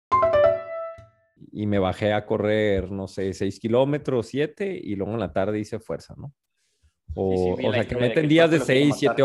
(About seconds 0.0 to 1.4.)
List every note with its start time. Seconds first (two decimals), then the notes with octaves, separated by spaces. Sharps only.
0.12 C6
0.22 E5
0.33 D5
0.44 E5